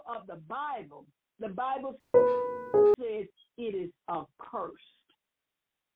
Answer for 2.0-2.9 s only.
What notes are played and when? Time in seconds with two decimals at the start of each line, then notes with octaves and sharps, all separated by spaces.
2.14 B4
2.74 G#4